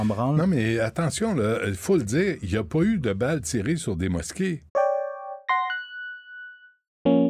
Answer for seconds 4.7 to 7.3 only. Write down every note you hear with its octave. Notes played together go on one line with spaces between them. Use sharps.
C#5 D5 G5
F#5 C6 A#6
F#6
F3 A#3 C#4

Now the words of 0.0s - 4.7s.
branle. Non, mais attention, il faut le dire, il n'y a pas eu de balles tirées sur des mosquées.